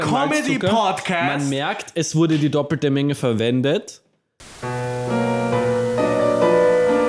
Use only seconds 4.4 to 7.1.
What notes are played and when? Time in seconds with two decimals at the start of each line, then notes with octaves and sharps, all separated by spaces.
4.63 B2
5.07 F#3 A#3
5.52 A#2 B4
5.98 F#3 D4 D#5
6.19 D5
6.42 F3 B4
6.86 A#3 D4